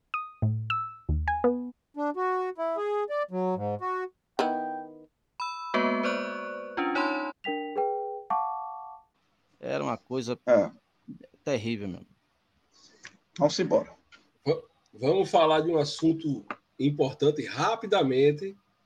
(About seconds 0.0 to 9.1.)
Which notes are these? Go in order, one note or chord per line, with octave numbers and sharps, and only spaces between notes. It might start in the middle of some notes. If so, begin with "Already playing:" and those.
D#6
A2
E6
D#2
G#5
B3
D4
F#4
E4
G#4
D5
F#3
G#2
F#4
D#3 B3 E4 G5
B5 E6
G#3 A#3 B3 F#4 B4
B4 C5 D5 C#6 F#6
C#4 D4 F4
D#4 C#5 A5 B5 C6
D4 A#4 G5 B6 F7
G#4 B4 G5
F5 F#5 A5 C#6 D6